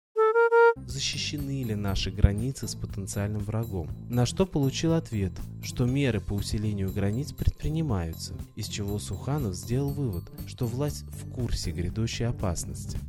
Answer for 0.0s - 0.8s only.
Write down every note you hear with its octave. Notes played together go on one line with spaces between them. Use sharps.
A4
A#4
A#4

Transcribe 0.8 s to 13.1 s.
защищены ли наши границы с потенциальным врагом. На что получил ответ, что меры по усилению границ предпринимаются, из чего Суханов сделал вывод, что власть в курсе грядущей опасности.